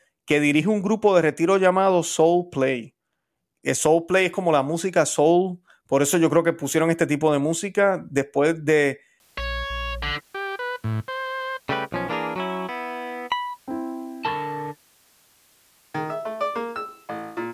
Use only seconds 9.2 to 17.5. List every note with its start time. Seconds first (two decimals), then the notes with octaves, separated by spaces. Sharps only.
9.38 A#1 C#5
9.70 A#1
10.03 D3
10.34 G4
10.59 B4
10.84 A2
11.08 C5
11.69 C#3 G3 A3 G4 B4
11.92 B1 F3 C#4
12.09 E3 A#3 D4 D#4 G#4 A#4
12.36 F#3 C#4 E4
12.69 B3 E4
13.32 B5
13.68 C4 E4
14.25 D3 A#4 A5 B5 C#6 A6
15.94 D#3
16.10 E5
16.25 A3
16.41 D5
16.55 A#3
16.76 E6
17.09 A1
17.37 A#2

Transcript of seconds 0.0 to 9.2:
que dirige un grupo de retiro llamado Soul Play. El Soul Play es como la música soul, por eso yo creo que pusieron este tipo de música después de,